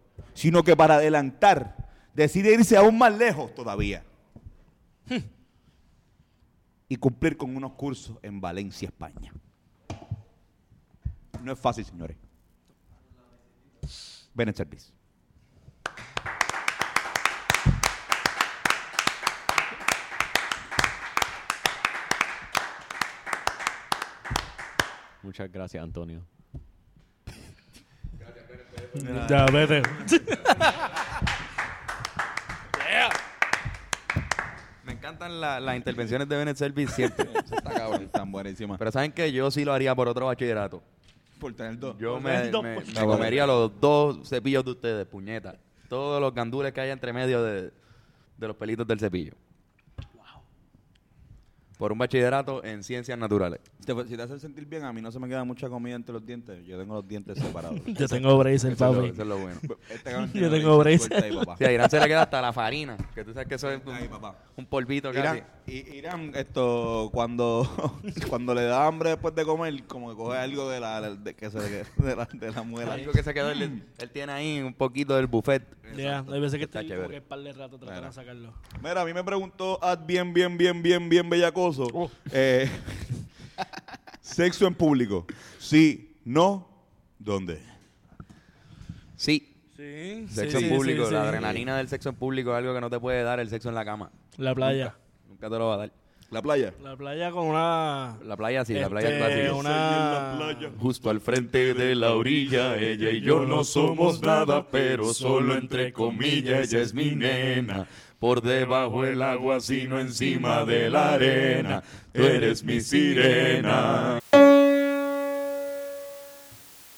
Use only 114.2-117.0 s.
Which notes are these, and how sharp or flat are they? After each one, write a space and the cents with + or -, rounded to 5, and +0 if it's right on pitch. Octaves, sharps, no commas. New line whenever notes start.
C#4 +25